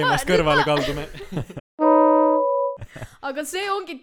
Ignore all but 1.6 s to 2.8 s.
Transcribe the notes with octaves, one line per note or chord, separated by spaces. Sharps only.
D#4 B4 C#5 B5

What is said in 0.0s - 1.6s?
teemast kõrvale kaldume.